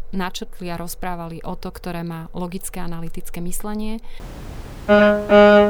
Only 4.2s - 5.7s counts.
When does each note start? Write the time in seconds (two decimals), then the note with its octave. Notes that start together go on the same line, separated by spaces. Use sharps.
4.89 G#3
5.30 G#3